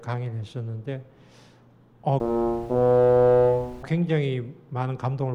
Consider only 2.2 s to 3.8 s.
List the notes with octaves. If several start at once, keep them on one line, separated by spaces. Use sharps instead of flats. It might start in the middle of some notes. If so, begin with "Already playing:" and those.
Already playing: A#2
B2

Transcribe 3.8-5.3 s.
굉장히 많은 감동을